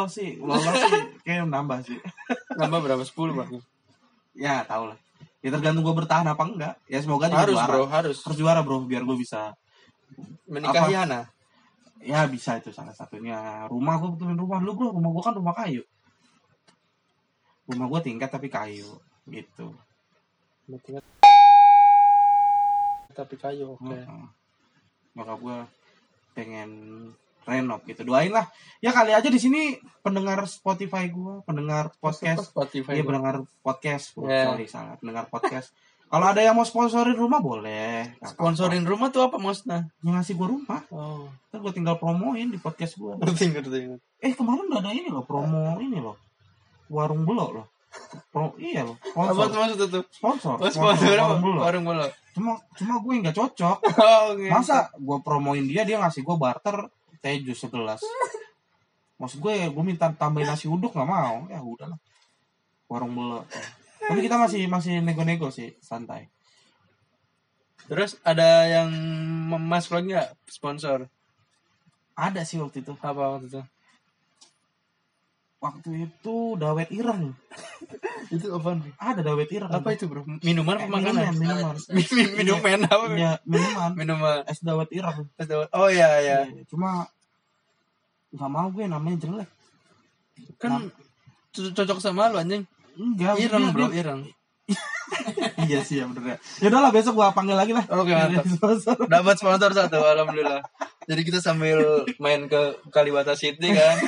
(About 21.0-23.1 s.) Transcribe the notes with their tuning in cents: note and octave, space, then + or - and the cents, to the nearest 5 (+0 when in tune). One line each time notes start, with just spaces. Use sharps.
G#5 -30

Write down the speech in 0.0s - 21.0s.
sih lolos sih kayak nambah sih Nambah berapa? 10 bang. ya tau lah ya tergantung gue bertahan apa enggak ya semoga juga Harus juara. bro, harus. harus juara bro biar gue bisa Menikahi Apa? Hana. ya bisa itu salah satunya rumah gue betulin rumah lu bro rumah gue kan rumah kayu rumah gue tingkat tapi kayu gitu Tinggal